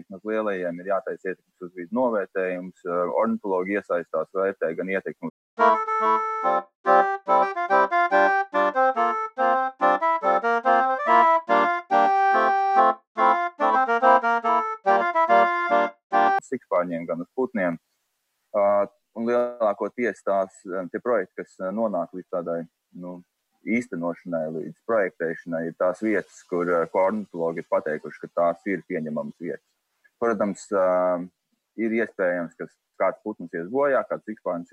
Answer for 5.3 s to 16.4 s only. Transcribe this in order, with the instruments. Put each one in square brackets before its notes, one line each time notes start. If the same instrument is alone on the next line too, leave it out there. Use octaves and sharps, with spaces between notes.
[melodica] A3 A#3 E4 A#4
A4
A4
A3 E4
G3 C4 F4
G3 C4 F4 G4
G3 C4 E4 A4
G4 G5
F4 F5
G3 C4 E4 G4 G5
F4 F5
G3 D4 F4 G4 G5
G3 D4 F4 D5
C4 C5
A#3 F4 A4
A#3 C4 F4 C5
G3 C4 D4 F4 D5
E4 E5
G3 C4 F4 A4
A#3 A#4
A#3 C4 F4 C5
C5
D5
A#3 E4 F4 E5
G3 A#3 D4 F4 F5
G3 A#3 D4 G4 G5
A3 C4 F4
A3 C4 F4
A3 C4 E4 F4 F5
A3 C4 D4 E4 D5
C4 C5
A#3 A#4
A#3 C4 E4 C5
A#3 A#4
A#3 E4 A4
G3 A#3 F4 G4 G5
F4 F5
E4 E5
G3 A#3 F4 F5
G3 A#3 D4 F4
G3 A#3 D4 F4 G4 G5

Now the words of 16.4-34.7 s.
uz sikspārņiem, gan uz putniem. Un lielākoties tās tie projekti, kas nonāk līdz tādai nu, īstenošanai, līdz projektēšanai, ir tās vietas, kur ornitologi ir pateikuši, ka tās ir pieņemamas vietas. Protams, ir iespējams, ka kāds putns ies bojā, kāds ikspārnis